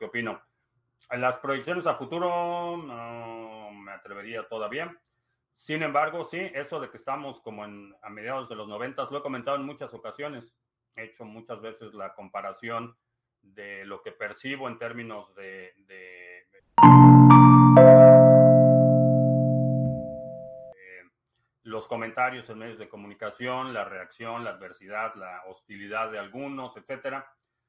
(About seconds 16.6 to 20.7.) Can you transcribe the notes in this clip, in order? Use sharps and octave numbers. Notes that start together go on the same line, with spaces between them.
A#5
C3 F3 A#3 D4 A5 C6
A#5 D6
C5 E5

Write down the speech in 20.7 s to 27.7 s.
los comentarios en medios de comunicación, la reacción, la adversidad, la hostilidad de algunos, etcétera.